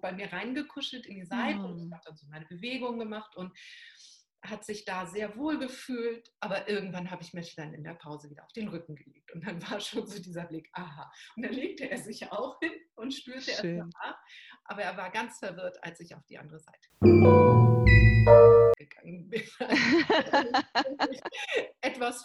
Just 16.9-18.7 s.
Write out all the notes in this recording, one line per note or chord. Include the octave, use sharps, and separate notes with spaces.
G2 D#3 A3 F4 D7
F#4 B4
A#2
A#1 A2 B6 D#7
A#4 D5 E5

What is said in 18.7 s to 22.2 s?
gegangen bin. etwas